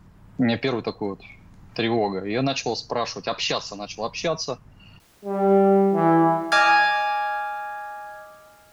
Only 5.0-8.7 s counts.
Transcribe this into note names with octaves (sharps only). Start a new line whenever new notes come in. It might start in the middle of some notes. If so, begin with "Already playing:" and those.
G3
E3
D#5 G#5 D6 F6 G#6